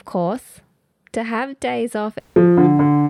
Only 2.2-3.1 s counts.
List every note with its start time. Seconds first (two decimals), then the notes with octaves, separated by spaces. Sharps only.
2.36 F3
2.57 D3
2.79 D3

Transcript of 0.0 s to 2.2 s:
course, to have days off